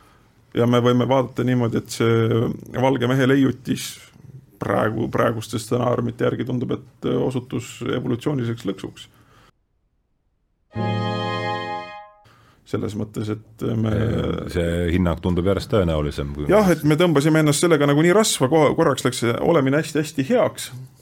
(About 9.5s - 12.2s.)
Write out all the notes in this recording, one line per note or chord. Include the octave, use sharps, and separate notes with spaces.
F2 A2 F#3 D#5 G#5 C6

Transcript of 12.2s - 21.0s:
selles mõttes, et me see hinnang tundub järjest tõenäolisem. jah, et me tõmbasime ennast sellega nagunii rasva, korraks läks olemine hästi-hästi heaks,